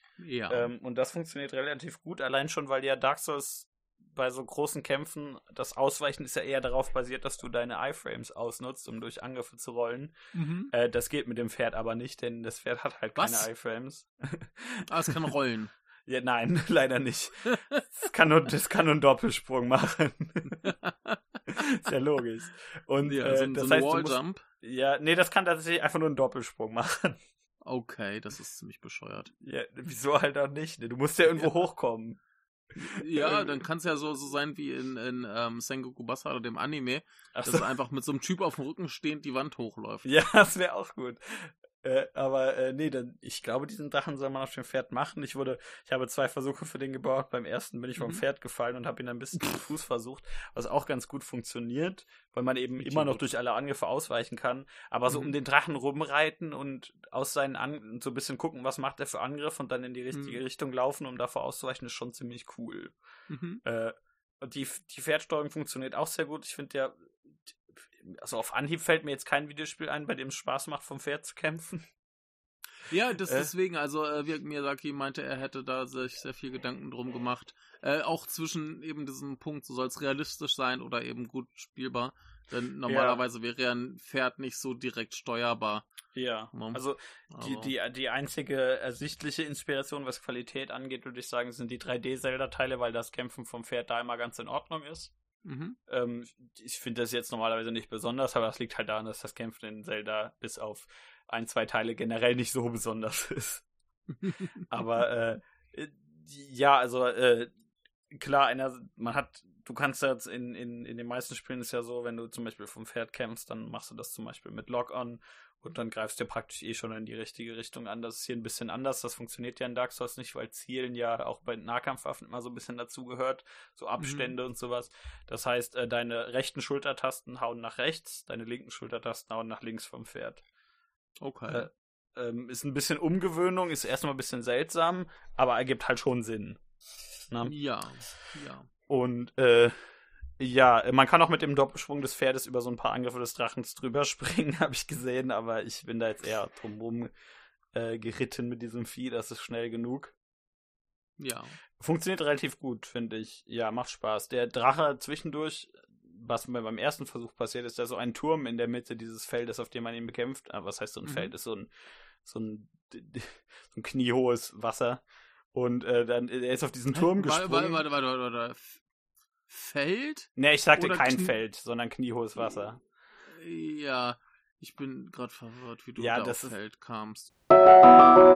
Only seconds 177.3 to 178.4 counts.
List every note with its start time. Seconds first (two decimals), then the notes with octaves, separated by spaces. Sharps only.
177.50 F#3 E5
177.66 F#5
177.83 B3 E4 E6
177.99 D6
178.16 F#3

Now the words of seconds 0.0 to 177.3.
Ja. Ähm, und das funktioniert relativ gut, allein schon, weil ja Dark Souls bei so großen Kämpfen, das Ausweichen ist ja eher darauf basiert, dass du deine Iframes ausnutzt, um durch Angriffe zu rollen. mhm. Äh, das geht mit dem Pferd aber nicht, denn das Pferd hat halt Was? keine Iframes. Ah, es kann rollen. Ja, nein, leider nicht. Das kann nur, das kann nur einen Doppelsprung machen. ist ja logisch. Und ja, äh, so, das so heißt, Walljump. ja, nee, das kann tatsächlich einfach nur einen Doppelsprung machen. Okay, das ist ziemlich bescheuert. Ja, wieso halt auch nicht? ne? Du musst ja irgendwo Ja. hochkommen. Ja, dann kann es ja so, so sein wie in, in ähm, Sengoku Basara, dem Anime, Ach dass so. er einfach mit so einem Typ auf dem Rücken stehend die Wand hochläuft. Ja, das wäre auch gut. Äh, aber äh, nee, dann, ich glaube, diesen Drachen soll man auf dem Pferd machen. Ich wurde, ich habe zwei Versuche für den gebaut. Beim ersten bin ich vom Mhm. Pferd gefallen und habe ihn ein bisschen zu Fuß versucht, was auch ganz gut funktioniert, weil man eben Richtig immer noch gut. durch alle Angriffe ausweichen kann. Aber so Mhm. um den Drachen rumreiten und aus seinen An so ein bisschen gucken, was macht er für Angriff und dann in die richtige Mhm. Richtung laufen, um davor auszuweichen, ist schon ziemlich cool. Mhm. Äh, und die, die Pferdsteuerung funktioniert auch sehr gut. Ich finde ja, also auf Anhieb fällt mir jetzt kein Videospiel ein, bei dem es Spaß macht, vom Pferd zu kämpfen. Ja, das Äh? deswegen, also äh, wie Miyazaki meinte, er hätte da sich sehr viel Gedanken drum gemacht. Äh, auch zwischen eben diesem Punkt, so soll es realistisch sein oder eben gut spielbar. Denn normalerweise wäre ja ein Pferd nicht so direkt steuerbar. Ja. Ja. Also die, die, die einzige ersichtliche Inspiration, was Qualität angeht, würde ich sagen, sind die 3D-Zelda-Teile, weil das Kämpfen vom Pferd da immer ganz in Ordnung ist. Mhm. Ähm, ich finde das jetzt normalerweise nicht besonders, aber das liegt halt daran, dass das Kämpfen in Zelda bis auf ein, zwei Teile generell nicht so besonders ist. Aber äh, äh, ja, also äh, klar, einer, man hat, du kannst jetzt in, in, in den meisten Spielen ist ja so, wenn du zum Beispiel vom Pferd kämpfst, dann machst du das zum Beispiel mit Lock-on und dann greifst du praktisch eh schon in die richtige Richtung an. Das ist hier ein bisschen anders. Das funktioniert ja in Dark Souls nicht, weil Zielen ja auch bei Nahkampfwaffen immer so ein bisschen dazugehört. So Abstände und sowas. Das heißt, äh, deine rechten Schultertasten hauen nach rechts, deine linken Schultertasten hauen nach links vom Pferd. Okay. Äh, ähm, ist ein bisschen Umgewöhnung, ist erstmal ein bisschen seltsam, aber ergibt halt schon Sinn. Na? ja, ja. Und äh, ja, man kann auch mit dem Doppelsprung des Pferdes über so ein paar Angriffe des Drachens drüber springen, habe ich gesehen, aber ich bin da jetzt eher drumrum äh, geritten mit diesem Vieh, das ist schnell genug. Ja. Funktioniert relativ gut, finde ich. Ja, macht Spaß. Der Drache zwischendurch, was mir beim ersten Versuch passiert ist, da so ein Turm in der Mitte dieses Feldes, auf dem man ihn bekämpft. Ah, was heißt so ein Mhm. Feld? Ist so ein, so ein, so ein kniehohes Wasser. Und äh, dann, er ist auf diesen Turm gesprungen. warte, warte, warte, warte. Feld? Nee, ich sagte Oder kein Knie- Feld, sondern kniehohes Wasser. Ja. Ich bin gerade verwirrt, wie du Ja, da das auf Feld kamst.